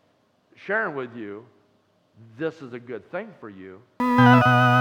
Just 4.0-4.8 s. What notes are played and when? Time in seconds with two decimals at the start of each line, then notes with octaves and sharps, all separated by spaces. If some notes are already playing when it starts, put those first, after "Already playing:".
Already playing: B3
4.18 B2 G5
4.26 F#5
4.33 E5
4.41 B2 D#5 F#5